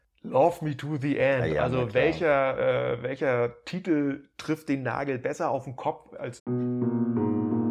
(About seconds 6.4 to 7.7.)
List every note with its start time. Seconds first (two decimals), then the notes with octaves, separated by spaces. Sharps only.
6.47 B2
6.82 A#2
7.16 G#2
7.51 A#2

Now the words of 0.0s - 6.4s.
Love Me to the End. Ja, ja, also welcher, äh, welcher Titel trifft den Nagel besser auf den Kopf, als